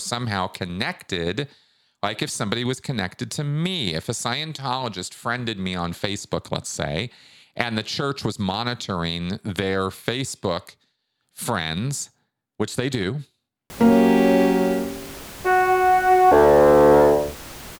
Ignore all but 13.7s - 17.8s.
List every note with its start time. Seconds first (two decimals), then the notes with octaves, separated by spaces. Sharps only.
13.81 F#3 A#3 C#4 G4
15.45 F#4
16.31 D2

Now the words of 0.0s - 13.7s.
somehow connected, like if somebody was connected to me, if a Scientologist friended me on Facebook, let's say, and the church was monitoring their Facebook friends, which they do.